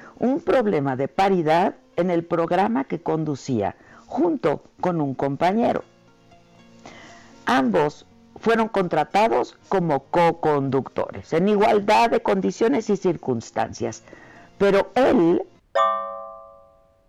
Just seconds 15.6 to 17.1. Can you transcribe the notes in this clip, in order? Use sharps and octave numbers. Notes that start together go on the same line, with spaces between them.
C#5 E5 G5 C6 D6 D#6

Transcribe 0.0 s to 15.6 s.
un problema de paridad en el programa que conducía junto con un compañero. Ambos fueron contratados como co-conductores, en igualdad de condiciones y circunstancias. Pero él,